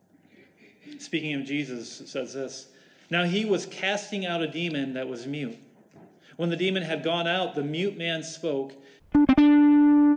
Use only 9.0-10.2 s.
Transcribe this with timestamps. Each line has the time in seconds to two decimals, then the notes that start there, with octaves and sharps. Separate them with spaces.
9.15 D4
9.29 C4
9.38 D4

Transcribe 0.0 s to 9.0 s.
Speaking of Jesus, says this Now he was casting out a demon that was mute. When the demon had gone out, the mute man spoke,